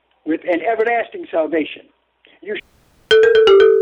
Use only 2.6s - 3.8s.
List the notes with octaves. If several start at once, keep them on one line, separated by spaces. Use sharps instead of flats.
A4
A#4
A4
G4
A4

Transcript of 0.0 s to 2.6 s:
with an everlasting salvation. You